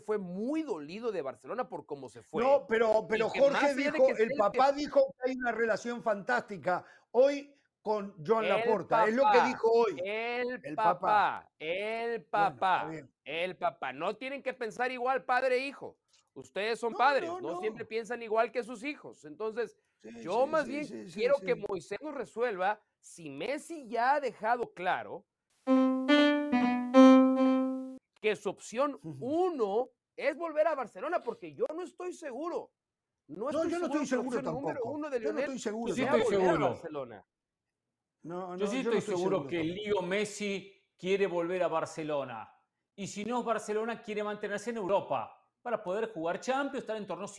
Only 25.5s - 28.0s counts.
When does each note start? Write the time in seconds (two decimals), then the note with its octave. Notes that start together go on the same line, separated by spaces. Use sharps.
25.66 C4
26.08 D4
26.51 B3
26.93 C4
27.36 C4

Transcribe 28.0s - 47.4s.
que su opción uno es volver a Barcelona porque yo no estoy seguro. No, estoy yo no estoy seguro tampoco. Uno de yo no estoy seguro. Sí estoy seguro. Barcelona. No, yo sí estoy, seguro, que Lío Messi quiere volver a Barcelona. Y si no Barcelona, quiere mantenerse en Europa para poder jugar Champions, estar en torneos